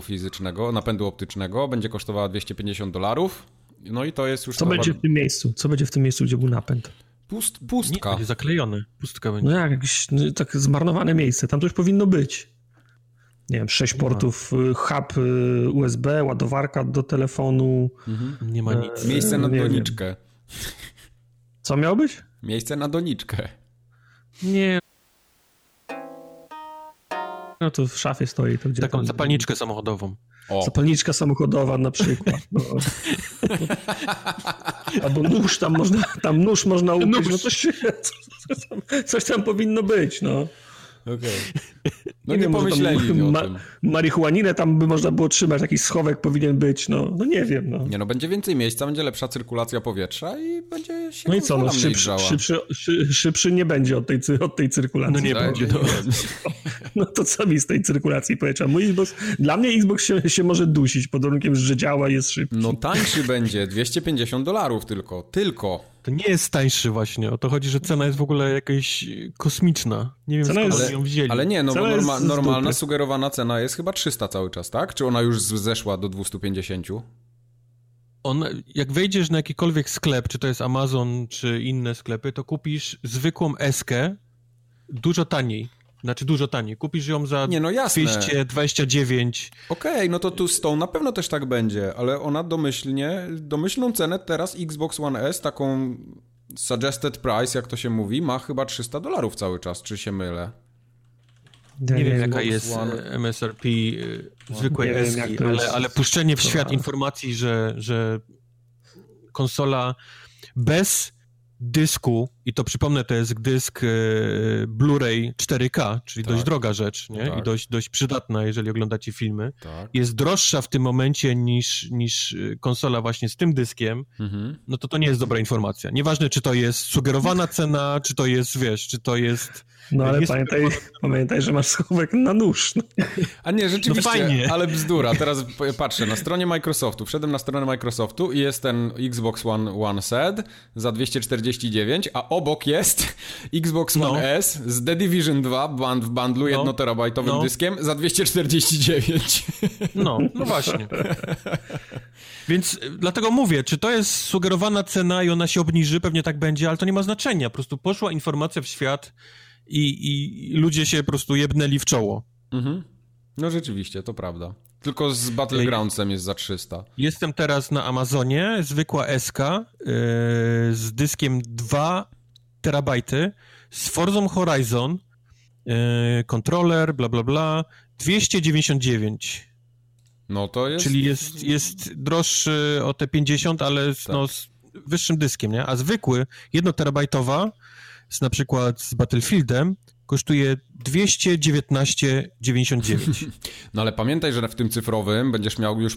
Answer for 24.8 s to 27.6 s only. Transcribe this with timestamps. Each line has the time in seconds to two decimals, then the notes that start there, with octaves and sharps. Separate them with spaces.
25.89 E3 C4 C#4
26.51 D#4
27.11 F#3 G#3 D#4 F4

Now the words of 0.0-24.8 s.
fizycznego, napędu optycznego. Będzie kosztowała 250 dolarów. No i to jest już. Co będzie w tym miejscu? Co będzie w tym miejscu, gdzie był napęd? Pust, pustka. Nie, będzie zaklejony. Pustka będzie. No jak, jakieś no, tak zmarnowane miejsce. Tam to już powinno być. Nie wiem, sześć portów, y, hub y, USB, ładowarka do telefonu. Mhm. Nie ma nic. Miejsce na doniczkę. Co miał być? Miejsce na doniczkę. Nie,